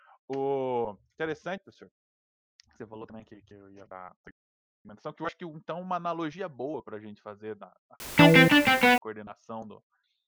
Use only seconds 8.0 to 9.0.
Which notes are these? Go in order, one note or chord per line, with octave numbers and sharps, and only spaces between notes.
E3 D4
C4
D4
C4
B3